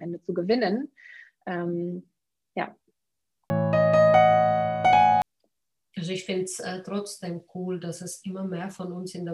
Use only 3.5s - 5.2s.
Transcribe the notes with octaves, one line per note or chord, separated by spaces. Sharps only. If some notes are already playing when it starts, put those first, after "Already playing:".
Already playing: A2 E3 C#5
D#5
D#5
F#5
F#5
G#5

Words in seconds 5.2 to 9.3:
Also ich finde es äh, trotzdem cool, dass es immer mehr von uns in der